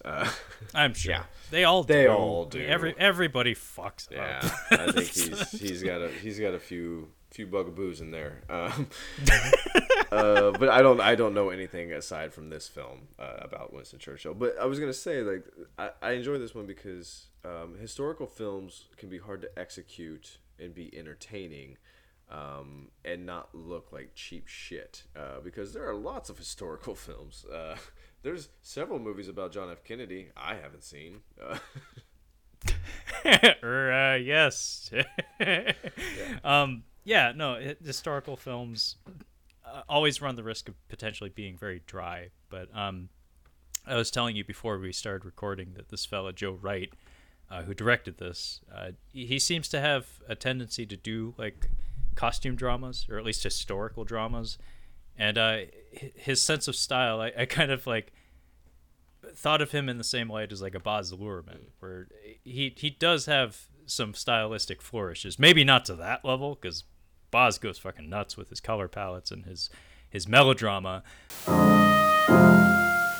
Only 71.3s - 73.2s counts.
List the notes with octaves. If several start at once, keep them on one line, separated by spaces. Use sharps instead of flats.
F2 D3 G#3 D#5
F2 C3 F3 G#3 C4 F5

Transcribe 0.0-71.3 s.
Uh, I'm sure. yeah. They all They do. all do. Every everybody fucks yeah, up. I think he's he's got a he's got a few few bugaboos in there. Um, uh, but I don't I don't know anything aside from this film uh, about Winston Churchill. But I was gonna say like I, I enjoy this one because um, historical films can be hard to execute and be entertaining. Um, and not look like cheap shit uh, because there are lots of historical films. Uh, there's several movies about John F. Kennedy I haven't seen. Uh, or, uh, yes. Um, yeah, no, historical films uh, always run the risk of potentially being very dry. But um, I was telling you before we started recording that this fella, Joe Wright, uh, who directed this, uh, he seems to have a tendency to do like costume dramas, or at least historical dramas. And uh, his sense of style, I, I kind of like thought of him in the same light as like a Baz Luhrmann, where he he does have some stylistic flourishes. Maybe not to that level, because Baz goes fucking nuts with his color palettes and his his melodrama.